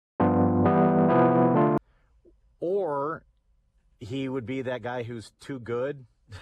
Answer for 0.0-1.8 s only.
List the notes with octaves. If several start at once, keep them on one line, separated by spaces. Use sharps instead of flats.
G2 F3 B3 D4 F4
E3 G3 B3 E4
C3 F3 B3 E4
D3 A3 D4 F4